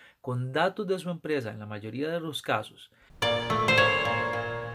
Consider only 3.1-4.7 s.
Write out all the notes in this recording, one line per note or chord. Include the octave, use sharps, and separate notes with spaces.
A#2 D5
A3
C5
A#2 C#5
A#2
A#2